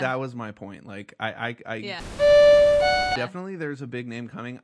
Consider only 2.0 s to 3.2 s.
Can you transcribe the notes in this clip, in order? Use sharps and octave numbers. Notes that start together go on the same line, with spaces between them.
D5
F#5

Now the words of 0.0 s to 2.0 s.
that was my point. Like, I, I, I Yeah.